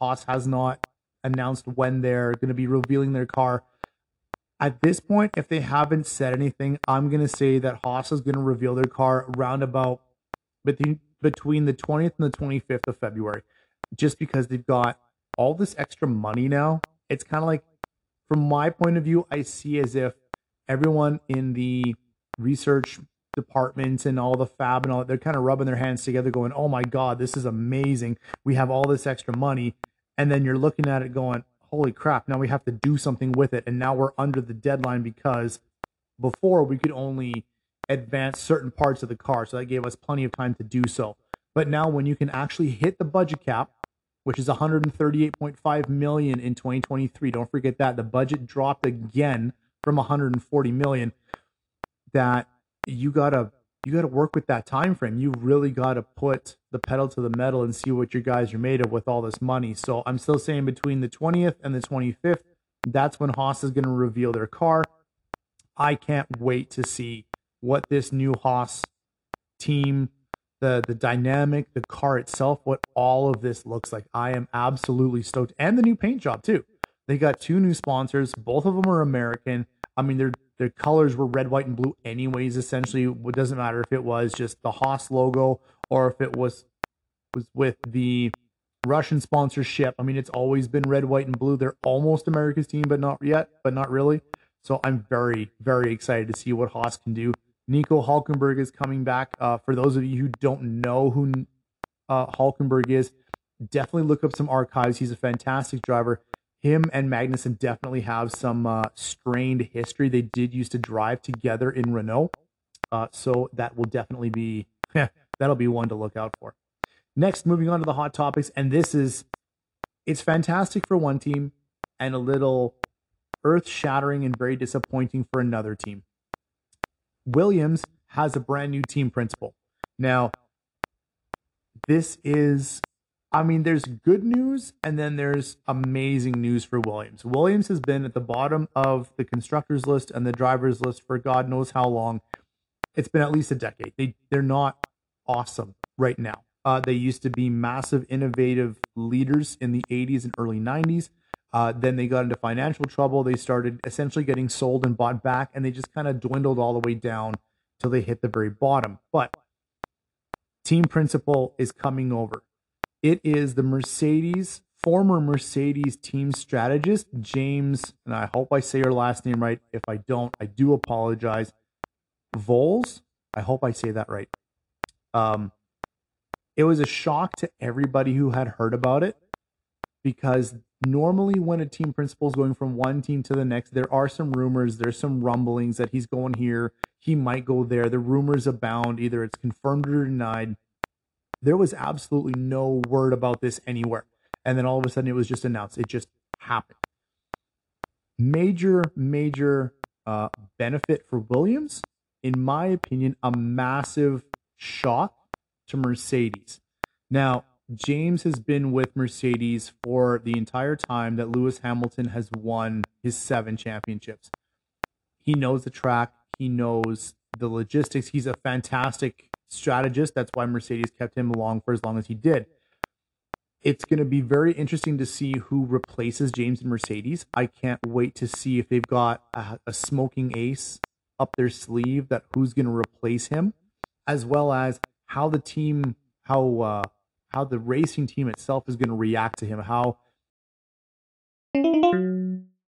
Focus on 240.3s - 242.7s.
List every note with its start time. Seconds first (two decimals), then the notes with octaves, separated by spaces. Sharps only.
241.55 C#4
241.64 E4
241.74 D#4
241.83 F4
241.93 F#3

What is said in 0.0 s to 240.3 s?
Haas has not announced when they're going to be revealing their car. At this point, if they haven't said anything, I'm going to say that Haas is going to reveal their car around about between between the 20th and the 25th of February, just because they've got all this extra money now. It's kind of like, from my point of view, I see as if everyone in the research departments and all the fab and all they're kind of rubbing their hands together, going, "Oh my God, this is amazing! We have all this extra money." and then you're looking at it going, holy crap, now we have to do something with it. And now we're under the deadline because before we could only advance certain parts of the car. So that gave us plenty of time to do so. But now when you can actually hit the budget cap, which is 138.5 million in 2023, don't forget that the budget dropped again from 140 million that you got to you got to work with that time frame. You really got to put the pedal to the metal and see what your guys are made of with all this money. So I'm still saying between the 20th and the 25th, that's when Haas is going to reveal their car. I can't wait to see what this new Haas team, the the dynamic, the car itself, what all of this looks like. I am absolutely stoked, and the new paint job too. They got two new sponsors. Both of them are American. I mean, their their colors were red, white, and blue, anyways. Essentially, it doesn't matter if it was just the Haas logo or if it was was with the Russian sponsorship. I mean, it's always been red, white, and blue. They're almost America's team, but not yet, but not really. So I'm very, very excited to see what Haas can do. Nico Hulkenberg is coming back. Uh, for those of you who don't know who uh, Hulkenberg is, definitely look up some archives. He's a fantastic driver him and Magnussen definitely have some uh, strained history. They did used to drive together in Renault, uh, so that will definitely be that'll be one to look out for. Next, moving on to the hot topics, and this is it's fantastic for one team and a little earth-shattering and very disappointing for another team. Williams has a brand new team principal. Now, this is I mean, there's good news and then there's amazing news for Williams. Williams has been at the bottom of the constructors list and the drivers list for God knows how long. It's been at least a decade. They they're not awesome right now. Uh, they used to be massive, innovative leaders in the 80s and early 90s. Uh, then they got into financial trouble. They started essentially getting sold and bought back, and they just kind of dwindled all the way down till they hit the very bottom. But team principal is coming over It is the Mercedes, former Mercedes team strategist, James, and I hope I say your last name right. If I don't, I do apologize. Voles, I hope I say that right. Um, it was a shock to everybody who had heard about it because normally when a team principal is going from one team to the next, there are some rumors, there's some rumblings that he's going here, he might go there. The rumors abound, either it's confirmed or denied. There was absolutely no word about this anywhere. And then all of a sudden it was just announced. It just happened. Major, major uh, benefit for Williams. In my opinion, a massive shock to Mercedes. Now, James has been with Mercedes for the entire time that Lewis Hamilton has won his seven championships. He knows the track, he knows the logistics. He's a fantastic strategist. That's why Mercedes kept him along for as long as he did. It's going to be very interesting to see who replaces James and Mercedes. I can't wait to see if they've got a, a smoking ace up their sleeve that who's going to replace him, as well as how the team, how uh, how the racing team itself is going to react to him, how